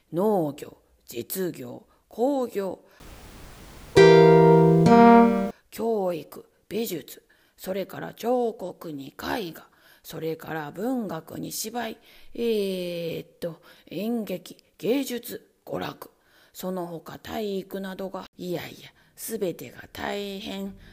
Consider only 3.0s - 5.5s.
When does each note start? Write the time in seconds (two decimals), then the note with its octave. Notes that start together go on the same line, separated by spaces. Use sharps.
3.97 E3 G4 A#4 F5
4.86 G3 A#3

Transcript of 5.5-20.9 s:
教育美術それから彫刻に絵画それから文学に芝居えー、っと演劇芸術娯楽その他体育などがいやいや全てが大変